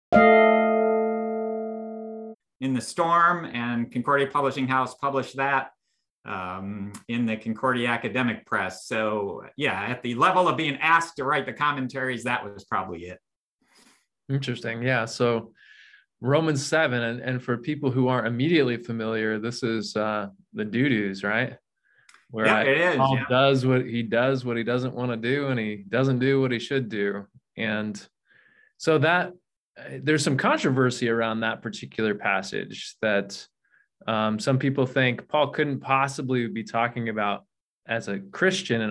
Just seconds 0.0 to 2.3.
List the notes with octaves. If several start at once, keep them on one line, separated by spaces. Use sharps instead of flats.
A3 D#5 F5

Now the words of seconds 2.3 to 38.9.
in the Storm," and Concordia Publishing House published that um, in the Concordia Academic Press. So yeah, at the level of being asked to write the commentaries, that was probably it. Interesting. Yeah. So Romans 7, and, and for people who aren't immediately familiar, this is uh, the doo-doos, right? Where yeah, it is. Paul yeah. does what he does, what he doesn't want to do, and he doesn't do what he should do. And so that there's some controversy around that particular passage that um, some people think Paul couldn't possibly be talking about as a Christian and